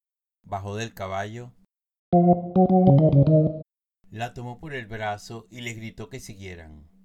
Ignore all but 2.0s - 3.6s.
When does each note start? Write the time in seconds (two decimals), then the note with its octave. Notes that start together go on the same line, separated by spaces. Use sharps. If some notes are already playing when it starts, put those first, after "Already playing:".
2.13 F3
2.56 F#3
2.70 F#3
2.87 C#3
2.99 D#3
3.13 C#3
3.27 D#3